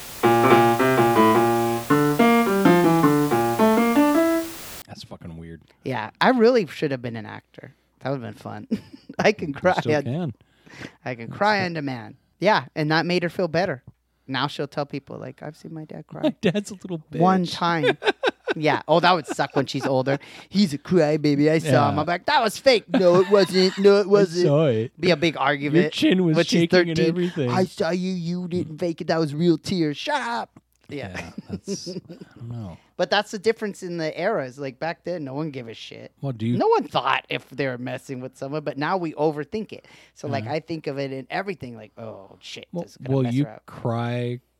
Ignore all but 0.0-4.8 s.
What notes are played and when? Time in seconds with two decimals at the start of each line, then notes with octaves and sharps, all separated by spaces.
0.23 A#2
0.43 C3
0.50 A#2
0.79 C3
0.97 A#2
1.16 A2
1.35 A#2
1.90 D3
2.19 A#3
2.46 G3
2.65 F3
2.84 E3
3.03 D3
3.31 A#2
3.59 A3
3.77 A#3
3.96 D4
4.14 E4